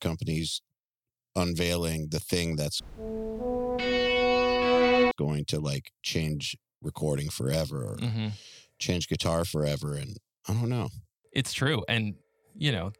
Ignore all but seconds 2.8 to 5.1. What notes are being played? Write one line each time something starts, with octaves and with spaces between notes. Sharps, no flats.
A3
B3
B3 F#4
E4
F#4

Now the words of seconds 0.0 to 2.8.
companies unveiling the thing that's